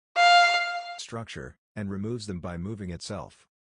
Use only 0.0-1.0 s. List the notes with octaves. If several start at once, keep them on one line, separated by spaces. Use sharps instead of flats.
F5